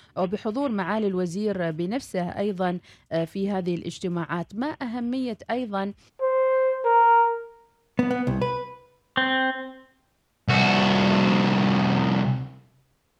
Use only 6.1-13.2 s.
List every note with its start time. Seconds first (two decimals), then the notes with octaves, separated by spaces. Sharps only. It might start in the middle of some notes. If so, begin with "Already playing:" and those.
6.22 C5
6.85 A#4
7.99 B3
8.11 B3
8.27 C2
8.42 B4
9.17 C4
10.49 C2 F#4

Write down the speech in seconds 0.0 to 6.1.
وبحضور معالي الوزير بنفسه أيضا آه، في هذه الاجتماعات ما أهمية أيضا